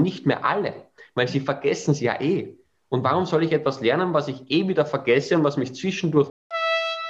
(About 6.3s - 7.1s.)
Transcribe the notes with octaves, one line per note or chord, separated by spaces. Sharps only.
E5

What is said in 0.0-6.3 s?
nicht mehr alle, weil sie vergessen es ja eh. Und warum soll ich etwas lernen, was ich eh wieder vergesse und was mich zwischendurch